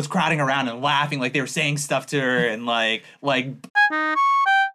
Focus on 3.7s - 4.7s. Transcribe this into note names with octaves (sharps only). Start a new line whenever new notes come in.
G#5
D#4
C#6
G5